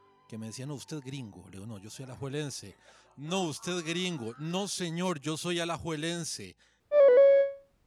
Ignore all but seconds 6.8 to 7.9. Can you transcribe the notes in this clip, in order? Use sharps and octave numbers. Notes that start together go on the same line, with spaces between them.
D5
C#5
B4
C#5